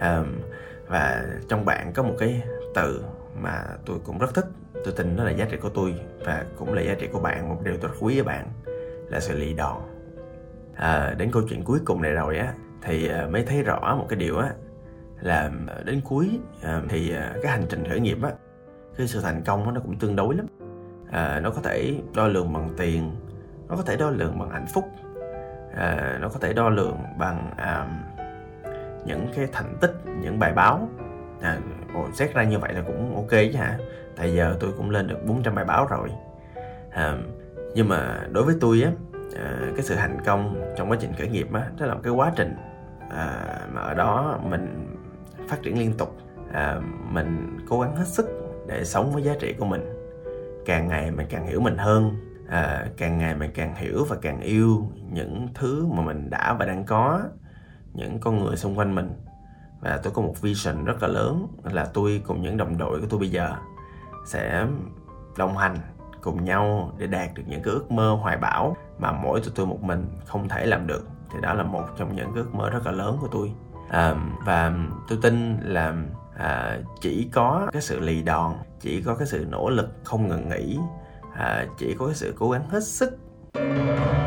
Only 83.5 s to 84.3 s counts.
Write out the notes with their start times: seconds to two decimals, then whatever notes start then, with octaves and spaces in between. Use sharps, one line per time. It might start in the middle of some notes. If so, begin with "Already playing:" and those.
83.55 C#3 D5
83.71 D5
83.76 E1
83.87 D5
83.97 D2
84.02 D5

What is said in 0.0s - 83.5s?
Um, và trong bạn có một cái từ mà tôi cũng rất thích. Tôi tin nó là giá trị của tôi và cũng là giá trị của bạn một điều tôi rất quý với bạn là sự lì đòn. À, đến câu chuyện cuối cùng này rồi á thì à, mới thấy rõ một cái điều á là đến cuối à, thì cái hành trình khởi nghiệp á cái sự thành công nó cũng tương đối lắm à, nó có thể đo lường bằng tiền nó có thể đo lường bằng hạnh phúc. À, nó có thể đo lường bằng à, những cái thành tích những bài báo. À, xét ra như vậy là cũng ok chứ hả? Tại giờ tôi cũng lên được 400 bài báo rồi. À, nhưng mà đối với tôi á à, cái sự thành công trong quá trình khởi nghiệp á đó là một cái quá trình à, mà ở đó mình phát triển liên tục. À, mình cố gắng hết sức để sống với giá trị của mình càng ngày mình càng hiểu mình hơn. À, càng ngày mình càng hiểu và càng yêu những thứ mà mình đã và đang có những con người xung quanh mình. Và tôi có một vision rất là lớn là tôi cùng những đồng đội của tôi bây giờ sẽ đồng hành cùng nhau để đạt được những cái ước mơ hoài bão mà mỗi tụi tôi một mình không thể làm được. Thì đó là một trong những ước mơ rất là lớn của tôi. À, và tôi tin là à, chỉ có cái sự lì đòn chỉ có cái sự nỗ lực không ngừng nghỉ à, chỉ có cái sự cố gắng hết sức